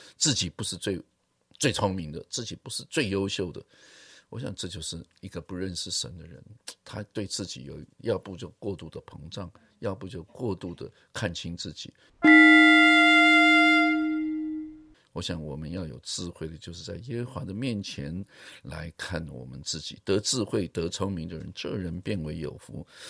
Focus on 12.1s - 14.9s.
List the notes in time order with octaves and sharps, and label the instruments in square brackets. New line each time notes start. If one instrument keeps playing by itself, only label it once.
[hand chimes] D#4 B6 [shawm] F5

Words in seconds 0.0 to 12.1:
自己不是最最聪明的，自己不是最优秀的。我想这就是一个不认识神的人，他对自己有要不就过度的膨胀，要不就过度的看清自己。